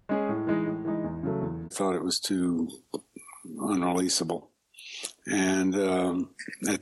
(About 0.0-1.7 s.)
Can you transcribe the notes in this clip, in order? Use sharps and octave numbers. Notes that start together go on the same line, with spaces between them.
G#3 C#4 G#4
A2
E3 G#3 D#4
A2
E3 G#3 D#4
E2
C#3 F#3 A3
E2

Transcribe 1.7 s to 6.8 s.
thought it was too unreleasable. And um, at